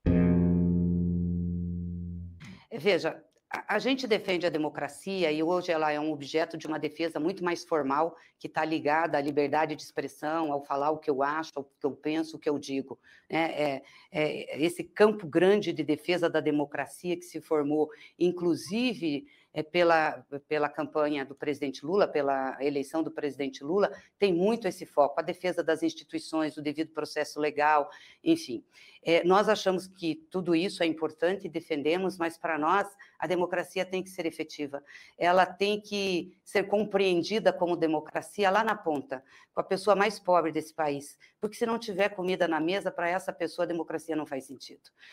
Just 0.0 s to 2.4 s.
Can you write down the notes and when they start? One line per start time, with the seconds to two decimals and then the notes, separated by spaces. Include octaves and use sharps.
0.06 F2 B2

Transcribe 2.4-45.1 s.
Veja, a gente defende a democracia e hoje ela é um objeto de uma defesa muito mais formal, que está ligada à liberdade de expressão, ao falar o que eu acho, o que eu penso, o que eu digo. É, é, é esse campo grande de defesa da democracia que se formou, inclusive é, pela, pela campanha do presidente Lula, pela eleição do presidente Lula, tem muito esse foco, a defesa das instituições, o devido processo legal, enfim. É, nós achamos que tudo isso é importante e defendemos, mas para nós a democracia tem que ser efetiva. Ela tem que ser compreendida como democracia lá na ponta, com a pessoa mais pobre desse país. Porque se não tiver comida na mesa, para essa pessoa a democracia não faz sentido.